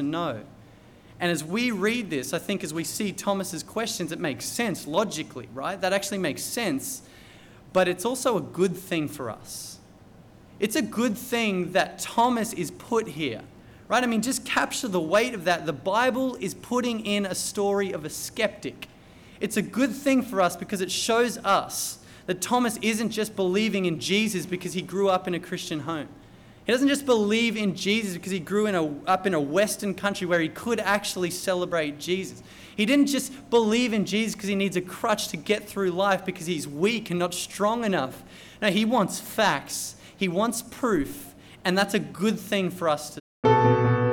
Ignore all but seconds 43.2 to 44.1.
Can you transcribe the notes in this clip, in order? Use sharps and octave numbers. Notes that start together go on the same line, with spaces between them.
B2 A4
B2
B2